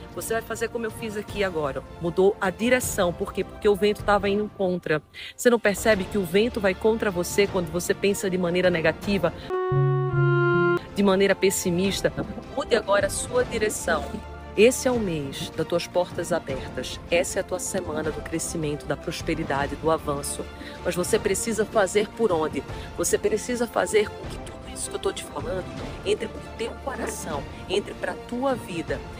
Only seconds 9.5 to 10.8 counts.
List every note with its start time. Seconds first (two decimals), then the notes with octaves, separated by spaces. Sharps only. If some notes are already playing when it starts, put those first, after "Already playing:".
Already playing: F#4
9.71 C#3
10.12 C#3 F4
10.54 F3